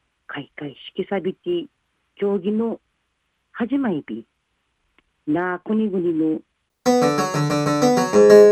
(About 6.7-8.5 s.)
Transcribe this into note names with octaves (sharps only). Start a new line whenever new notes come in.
B3
D3
F#3
D3
D3
D3
B3
F#3
G#2
G#3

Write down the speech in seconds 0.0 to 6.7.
開会式サビティ競技の始まり日、なあ国々の